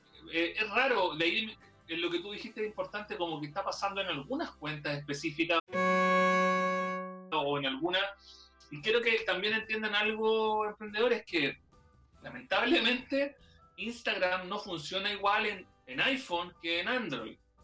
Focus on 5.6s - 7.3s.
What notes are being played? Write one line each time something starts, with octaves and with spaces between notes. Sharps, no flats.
F#3 C#5